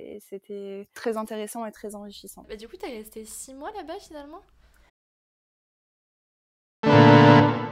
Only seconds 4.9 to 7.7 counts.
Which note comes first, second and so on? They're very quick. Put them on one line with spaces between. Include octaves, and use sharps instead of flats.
A3 D3 B3 A#2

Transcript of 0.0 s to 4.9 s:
et C'était très intéressant et très enrichissant. Bah, du coup, t'as resté six mois là-bas finalement?